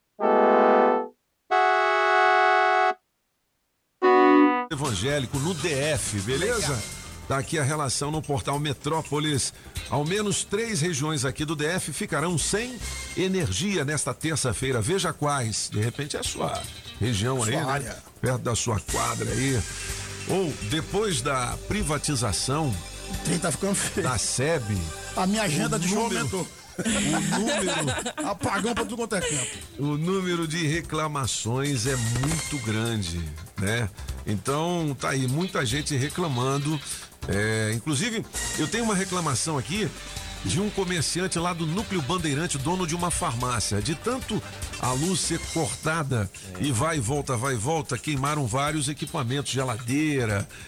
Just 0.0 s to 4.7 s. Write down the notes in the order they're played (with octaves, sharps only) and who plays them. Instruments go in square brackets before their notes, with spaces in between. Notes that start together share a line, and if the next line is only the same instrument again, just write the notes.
[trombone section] G#3 A3 B3 F4 G4 A4
[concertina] F#4 G#4 E5 F#5
[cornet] B3 [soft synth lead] D4 [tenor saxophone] F#4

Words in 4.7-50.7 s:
Evangélico, no DF, beleza? Tá aqui a relação no portal Metrópolis. Ao menos três regiões aqui do DF ficarão sem energia nesta terça-feira. Veja quais. De repente é a sua região aí, Sua né? área. perto da sua quadra aí. Ou depois da privatização Trem tá ficando feio. da SEB, A minha agenda o de show número- aumentou. o número, Apagão pra tudo quanto é tempo. o número de reclamações é muito grande, né? Então tá aí muita gente reclamando. É, inclusive, eu tenho uma reclamação aqui de um comerciante lá do Núcleo Bandeirante, dono de uma farmácia. De tanto a luz ser cortada e vai e volta, vai e volta, queimaram vários equipamentos, geladeira,